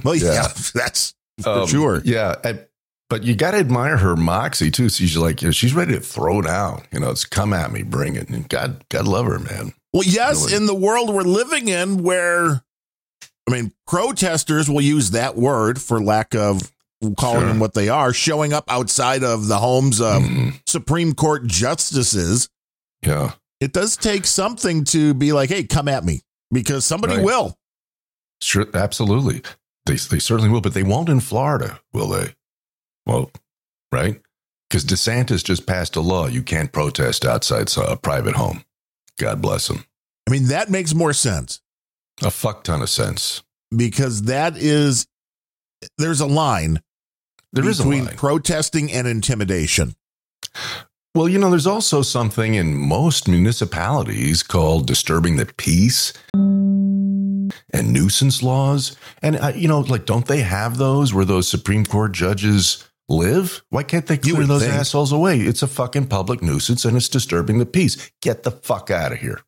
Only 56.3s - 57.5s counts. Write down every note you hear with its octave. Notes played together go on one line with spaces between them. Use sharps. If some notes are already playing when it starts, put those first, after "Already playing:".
G3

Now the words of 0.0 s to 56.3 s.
Well, yeah, that's for Um, sure. Yeah, and, but you got to admire her moxie too. She's like, you know, she's ready to throw down. You know, it's come at me, bring it. And God, God love her, man. Well, yes, Really. in the world we're living in, where I mean, protesters will use that word for lack of calling Sure. them what they are, showing up outside of the homes of Mhm. Supreme Court justices. Yeah, It does take something to be like, "Hey, come at me," because somebody Right. will. sure, absolutely. They they certainly will, but they won't in Florida, will they? Well, right? Because DeSantis just passed a law you can't protest outside a private home. God bless him. I mean, that makes more sense A fuck ton of sense. because that is there's a line There is a between protesting and intimidation. Well, you know, there's also something in most municipalities called disturbing the peace